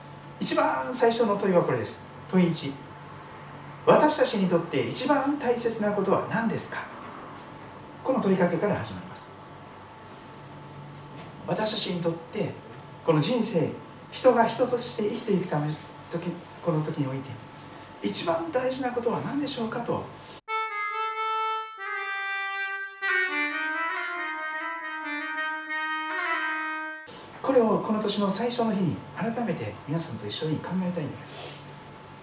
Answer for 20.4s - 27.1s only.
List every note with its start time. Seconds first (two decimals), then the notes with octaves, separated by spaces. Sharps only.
20.49 A4
20.71 G#4
20.92 A4
21.14 A4
21.79 G4
21.87 G#4
21.96 G4
23.02 G4
23.09 F#4
23.30 D4
23.52 D#4
23.74 E4
23.90 F#4
23.95 F4
24.17 D#4
24.39 D#4
24.54 D#4
24.60 E4
24.82 D#4
25.04 D4
25.20 D#4
25.37 D#4
25.69 D#4
26.10 F#4
26.18 F4
26.26 E4
26.34 D#4